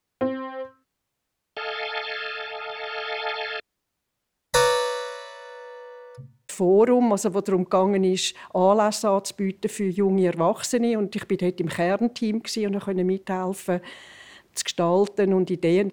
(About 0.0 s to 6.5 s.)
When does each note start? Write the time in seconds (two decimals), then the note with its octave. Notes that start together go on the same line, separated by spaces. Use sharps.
0.21 C4
1.57 A4 D#5 F5 G#5 A5
4.54 B4 C#5 D5 E5 A#5 B5